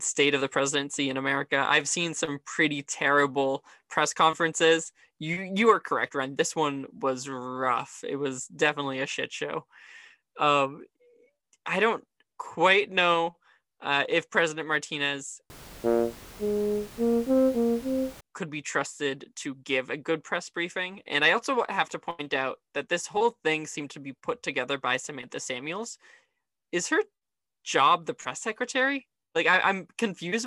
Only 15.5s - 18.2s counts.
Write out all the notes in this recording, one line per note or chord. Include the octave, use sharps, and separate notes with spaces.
A#2
G#3
A#3
C4
A#3
C4